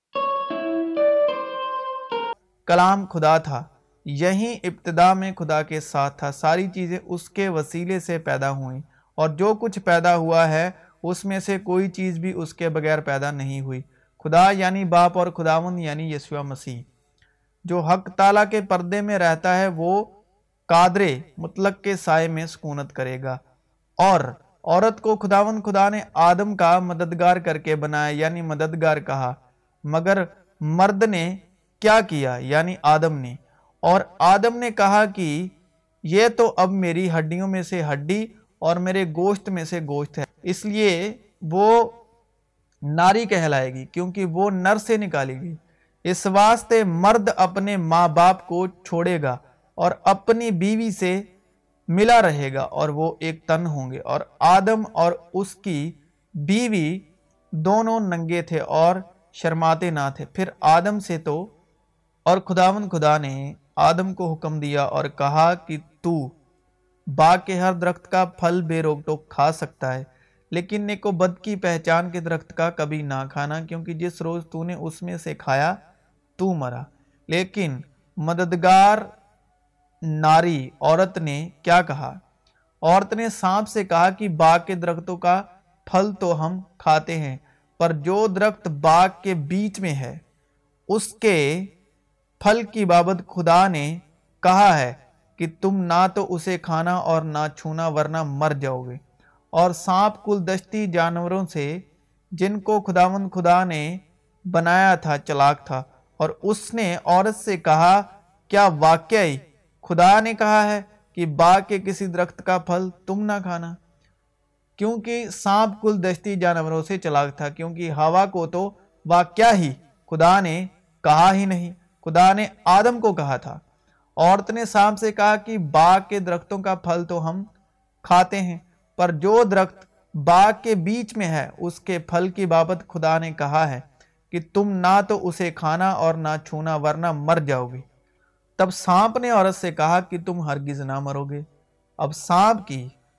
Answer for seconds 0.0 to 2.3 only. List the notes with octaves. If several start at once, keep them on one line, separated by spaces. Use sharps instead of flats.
C#5
E4
D5
C5
A#4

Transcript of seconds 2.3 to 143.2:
کلام خدا تھا۔ یہی ابتدا میں خدا کے ساتھ تھا۔ ساری چیزیں اس کے وسیلے سے پیدا ہوئیں۔ اور جو کچھ پیدا ہوا ہے، اس میں سے کوئی چیز بھی اس کے بغیر پیدا نہیں ہوئی۔ خدا یعنی باپ اور خداون یعنی یسوع مسیح۔ جو حق تعالیٰ کے پردے میں رہتا ہے، وہ قادرے مطلق کے سائے میں سکونت کرے گا۔ اور عورت کو خداون خدا نے آدم کا مددگار کر کے بنایا یعنی مددگار کہا۔ مگر مرد نے کیا کیا؟ یعنی آدم نے۔ اور آدم نے کہا کہ یہ تو اب میری ہڈیوں میں سے ہڈی اور میرے گوشت میں سے گوشت ہے۔ اس لیے وہ ناری کہلائے گی کیونکہ وہ نر سے نکالی گئی اس واسطے مرد اپنے ماں باپ کو چھوڑے گا اور اپنی بیوی سے ملا رہے گا اور وہ ایک تن ہوں گے۔ اور آدم اور اس کی بیوی دونوں ننگے تھے اور شرماتے نہ تھے۔ پھر آدم سے تو، اور خداون خدا نے آدم کو حکم دیا اور کہا کہ تو باغ کے ہر درخت کا پھل بے روک ٹوک کھا سکتا ہے۔ لیکن نیکو بد کی پہچان کے درخت کا کبھی نہ کھانا، کیونکہ جس روز تو نے اس میں سے کھایا، تو مرا۔ لیکن مددگار ناری عورت نے کیا کہا؟ عورت نے سانپ سے کہا کہ باغ کے درختوں کا پھل تو ہم کھاتے ہیں، پر جو درخت باغ کے بیچ میں ہے، اس کے پھل کی بابت خدا نے کہا ہے کہ تم نہ تو اسے کھانا اور نہ چھونا، ورنہ مر جاؤ گے۔ اور سانپ کل دشتی جانوروں سے جن کو خداوند خدا نے بنایا تھا، چلاک تھا۔ اور اس نے عورت سے کہا، کیا واقعی خدا نے کہا ہے کہ باغ کے کسی درخت کا پھل تم نہ کھانا؟ کیونکہ سانپ کل دشتی جانوروں سے چلاک تھا، کیونکہ ہوا کو تو واقعہ ہی خدا نے کہا ہی نہیں، خدا نے آدم کو کہا تھا۔ عورت نے سانپ سے کہا کہ باغ کے درختوں کا پھل تو ہم کھاتے ہیں۔ پر جو درخت باغ کے بیچ میں ہے، اس کے پھل کی بابت خدا نے کہا ہے کہ تم نہ تو اسے کھانا اور نہ چھونا ورنہ مر جاؤ گے۔ تب سانپ نے عورت سے کہا کہ تم ہرگز نہ مرو گے۔ اب سانپ کی